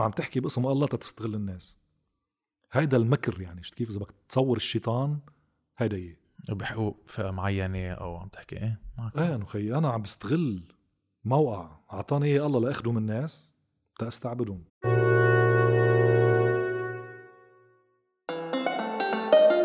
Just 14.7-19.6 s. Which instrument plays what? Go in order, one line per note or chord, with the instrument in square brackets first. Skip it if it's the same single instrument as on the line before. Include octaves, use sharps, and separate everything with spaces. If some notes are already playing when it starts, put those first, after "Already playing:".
[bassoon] C2 [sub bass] A#2 [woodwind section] F#4
[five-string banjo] E3
C4
F#5
A3
G4
A3
D#5
F4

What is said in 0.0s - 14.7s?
عم تحكي باسم الله تستغل الناس. هيدا المكر يعني شفت كيف؟ إذا بدك تصور الشيطان هيدا إياه. بحقوق فئة معينة أو عم تحكي؟ إيه معك. إيه انه خيي أنا عم بستغل موقع أعطاني إياه الله لاخده من الناس تأستعبدهم